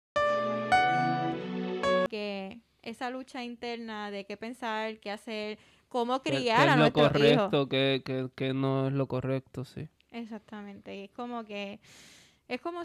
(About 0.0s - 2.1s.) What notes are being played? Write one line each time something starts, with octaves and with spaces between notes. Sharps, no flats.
B2 A3 D4 G#4 D5
C#3 E3 B3 E4 F#5
F#3 B3 F#4 A4
C#5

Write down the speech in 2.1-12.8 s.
que esa lucha interna de qué pensar, qué hacer, cómo ¿Qué- qué criar es a lo nuestros hijos. correcto, qué no es lo correcto, sí. Exactamente. Y es como que es como